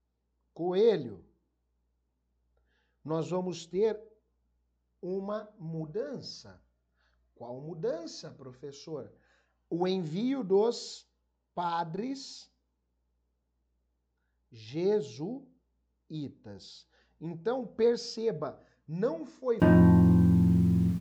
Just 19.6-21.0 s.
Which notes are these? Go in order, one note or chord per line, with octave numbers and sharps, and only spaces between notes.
F2 A2 F3 D#4